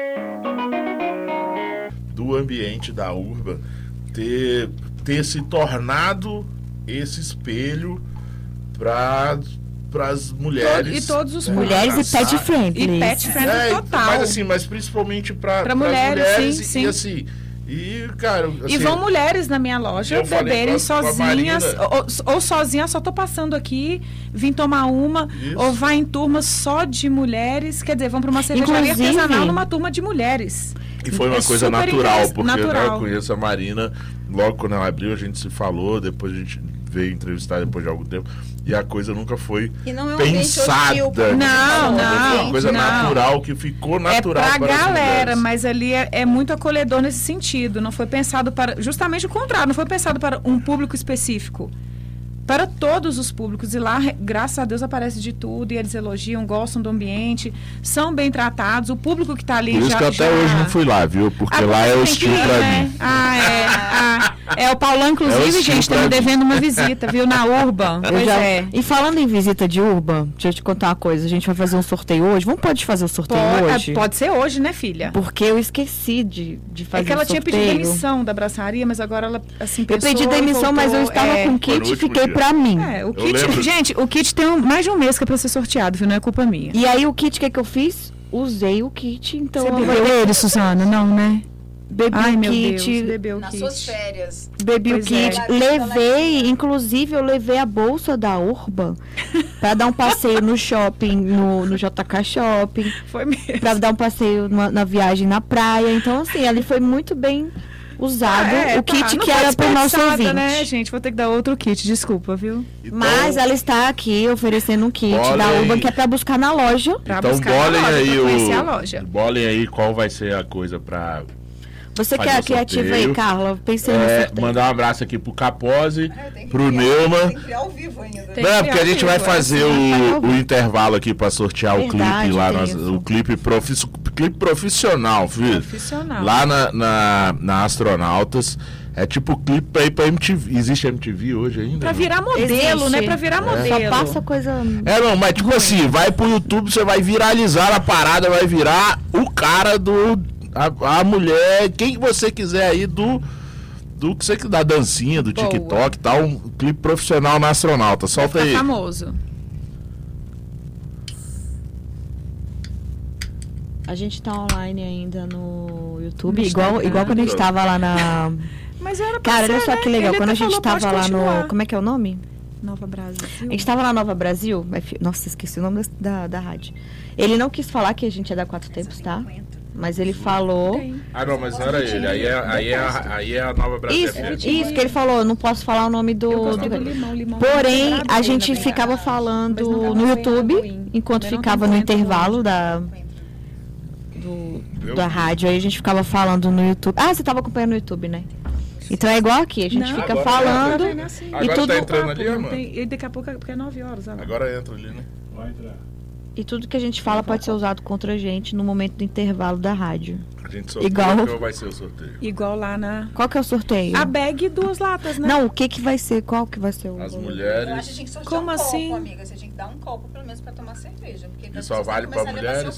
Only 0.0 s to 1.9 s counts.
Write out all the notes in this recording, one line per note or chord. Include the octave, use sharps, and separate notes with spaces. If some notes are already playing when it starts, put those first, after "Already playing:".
Already playing: C#4
G#2
B3 C#5
B4
D#4 F4
F#4
F#3 F4
C#2 D#4
G#3